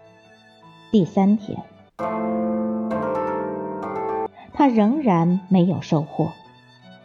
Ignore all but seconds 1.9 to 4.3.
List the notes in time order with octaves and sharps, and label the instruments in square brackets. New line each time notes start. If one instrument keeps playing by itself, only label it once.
[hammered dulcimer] A2 F3 A3 C5
G2 D#3 A3 C5
A#4
A4
A#4
A2 A3 G4
A4
G4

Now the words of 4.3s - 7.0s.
他仍然没有收获。